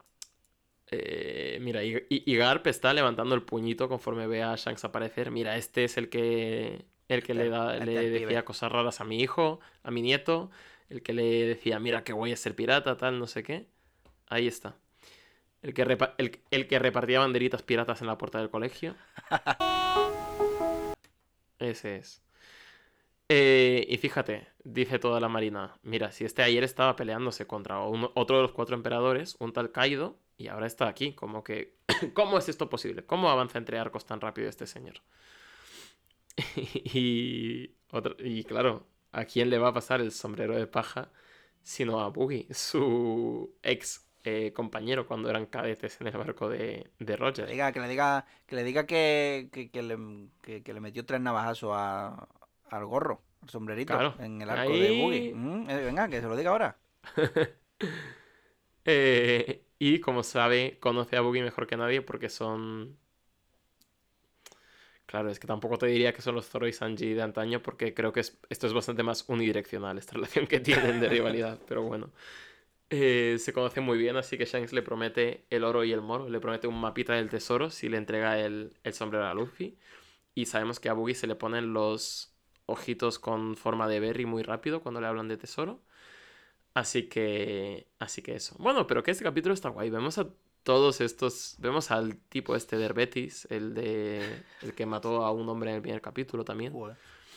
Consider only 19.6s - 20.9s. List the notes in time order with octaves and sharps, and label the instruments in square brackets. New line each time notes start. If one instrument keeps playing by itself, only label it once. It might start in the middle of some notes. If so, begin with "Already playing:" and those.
Already playing: [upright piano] E4 [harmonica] F#4
[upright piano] G#4
G#4
E4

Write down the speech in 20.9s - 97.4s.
Ese es. Eh, y fíjate, dice toda la marina, mira, si este ayer estaba peleándose contra otro de los cuatro emperadores, un tal Kaido, y ahora está aquí, como que, ¿cómo es esto posible? ¿Cómo avanza entre arcos tan rápido este señor? y, otro- y claro, ¿a quién le va a pasar el sombrero de paja? Sino a Boogie, su ex eh, compañero cuando eran cadetes en el barco de, de Que Roger. le diga, que le diga, que le diga que, que, que le, que- que le metió tres navajazos a, al gorro, al sombrerito, Claro. en el arco de Ahí- Boogie. Mm, eh, venga, que se lo diga ahora. Eh, y como sabe, conoce a Boogie mejor que nadie porque son. Claro, es que tampoco te diría que son los Zoro y Sanji de antaño porque creo que es- esto es bastante más unidireccional, esta relación que tienen de rivalidad, pero bueno. Eh, se conocen muy bien, así que Shanks le promete el oro y el moro, le promete un mapita del tesoro si le entrega el, el sombrero a Luffy. Y sabemos que a Boogie se le ponen los ojitos con forma de berry muy rápido cuando le hablan de tesoro. Así que. Así que eso. Bueno, pero que este capítulo está guay. Vemos a todos estos. Vemos al tipo este de Herbetis, el de. el que mató a un hombre en el primer capítulo también.